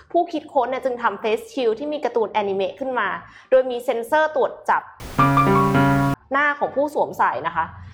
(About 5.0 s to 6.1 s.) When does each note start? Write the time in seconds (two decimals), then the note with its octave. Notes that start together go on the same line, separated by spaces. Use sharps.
5.18 C#3 D6
5.37 D6
5.46 G3
5.55 C#6
5.74 C#3